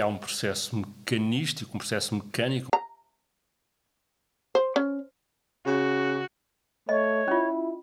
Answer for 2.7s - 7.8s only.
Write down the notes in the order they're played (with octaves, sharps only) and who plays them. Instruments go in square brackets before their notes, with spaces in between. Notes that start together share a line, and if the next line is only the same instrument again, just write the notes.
[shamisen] A#5
C5
C#4
[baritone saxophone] C#3 [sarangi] F#4
[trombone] A3 [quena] C#5 [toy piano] D#5
[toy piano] C#4 F4 [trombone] E4